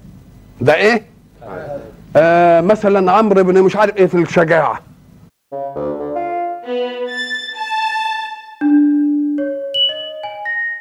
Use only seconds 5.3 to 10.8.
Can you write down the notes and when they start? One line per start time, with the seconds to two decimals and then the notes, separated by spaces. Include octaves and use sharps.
5.52 C#3
5.75 D2
5.99 D3
6.15 F4
6.65 B3
7.09 A6
7.56 A5
8.61 D4
9.38 C#5
9.74 F#7
9.89 D#5
10.23 G#5
10.45 A#6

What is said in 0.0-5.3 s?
ده إيه؟ آه مثلا عمرو بن مش عارف إيه في الشجاعة.